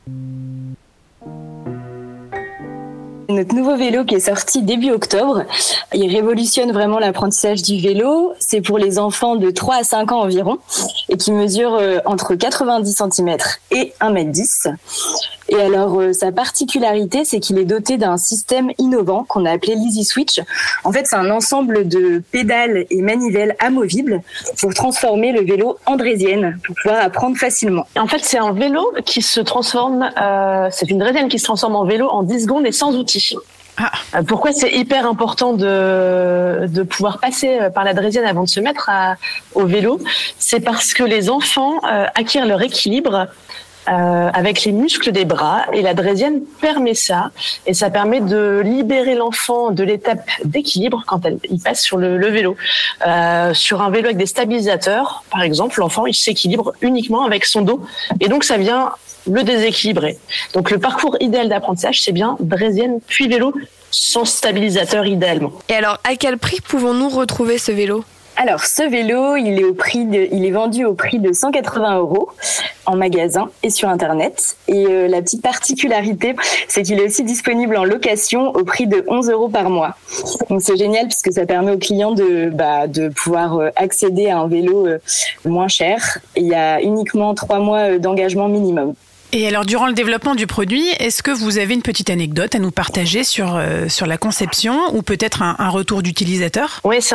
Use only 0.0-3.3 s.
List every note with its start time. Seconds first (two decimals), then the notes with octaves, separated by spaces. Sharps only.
0.07 C3
1.21 D#3 A#3
1.66 B2 F5
2.32 G4 G#6 A#6 C#7
2.59 D3 A3 B3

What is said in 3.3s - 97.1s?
notre nouveau vélo qui est sorti début octobre. Il révolutionne vraiment l'apprentissage du vélo. C'est pour les enfants de 3 à 5 ans environ et qui mesure euh, entre 90 cm et 1m10. Et alors euh, sa particularité, c'est qu'il est doté d'un système innovant qu'on a appelé l'Easy Switch. En fait, c'est un ensemble de pédales et manivelles amovibles pour transformer le vélo en draisienne pour pouvoir apprendre facilement. En fait, c'est un vélo qui se transforme, euh, c'est une draisienne qui se transforme en vélo en 10 secondes et sans outils. Euh, Pourquoi c'est hyper important de, de pouvoir passer euh, par la draisienne avant de se mettre à- au vélo? C'est parce que les enfants euh, acquièrent leur équilibre euh, avec les muscles des bras et la draisienne permet ça et ça permet de libérer l'enfant de l'étape d'équilibre quand elle, il passe sur le, le vélo. Euh, sur un vélo avec des stabilisateurs, par exemple, l'enfant il s'équilibre uniquement avec son dos et donc ça vient le déséquilibrer. Donc le parcours idéal d'apprentissage c'est bien draisienne puis vélo sans stabilisateur idéalement. Et alors, à quel prix pouvons-nous retrouver ce vélo? Alors, ce vélo, il est au prix de, il est vendu au prix de 180 euros en magasin et sur internet. Et euh, la petite particularité, c'est qu'il est aussi disponible en location au prix de 11 euros par mois. Donc c'est génial puisque ça permet aux clients de, bah, de pouvoir euh, accéder à un vélo euh, moins cher. Il y a uniquement trois mois d'engagement minimum. Et alors, durant le développement du produit, est-ce que vous avez une petite anecdote à nous partager sur, euh, sur la conception ou peut-être un, retour d'utilisateur? Oui, c'est